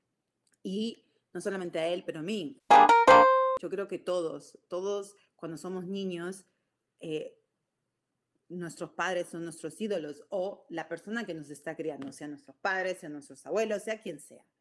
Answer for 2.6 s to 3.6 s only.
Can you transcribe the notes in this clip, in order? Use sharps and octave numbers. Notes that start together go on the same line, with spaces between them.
D3 G3 A#3 G#4
A#4
D3 G3 A#3 C5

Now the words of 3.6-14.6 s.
Yo creo que todos, todos cuando somos niños, eh, nuestros padres son nuestros ídolos o la persona que nos está criando, sea nuestros padres, sea nuestros abuelos, sea quien sea,